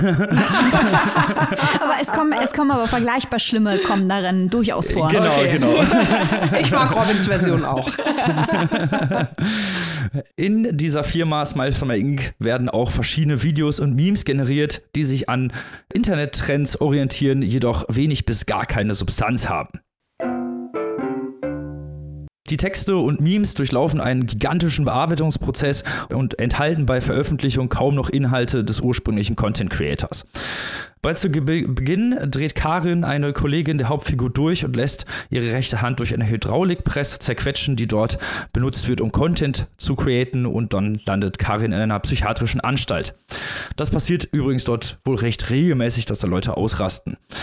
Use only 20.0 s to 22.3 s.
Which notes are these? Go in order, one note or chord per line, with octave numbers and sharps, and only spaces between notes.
B3 F4 C5 E5
E4 A4 D5
C4 C#4 G4
D2 D4 C5